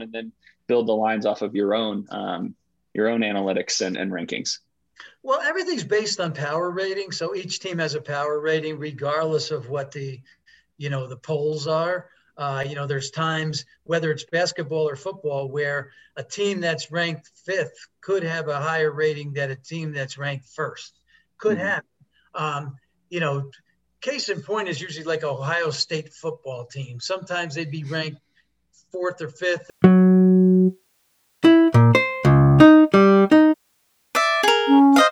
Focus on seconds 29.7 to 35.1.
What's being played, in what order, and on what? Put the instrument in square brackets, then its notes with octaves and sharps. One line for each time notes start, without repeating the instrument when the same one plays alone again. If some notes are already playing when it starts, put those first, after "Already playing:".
[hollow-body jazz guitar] F#3
E4
A#2
C5
C#2
D#4
G3
D#4
[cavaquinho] D5 E5
G#4 A#4
[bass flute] C#4
[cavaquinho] C5 D#5 F5